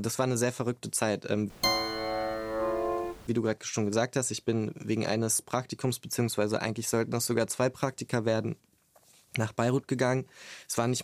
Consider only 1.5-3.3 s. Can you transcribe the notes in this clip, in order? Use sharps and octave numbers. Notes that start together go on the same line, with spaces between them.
A2 F#5 C6
F4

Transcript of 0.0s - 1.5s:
das war eine sehr verrückte Zeit. Ähm,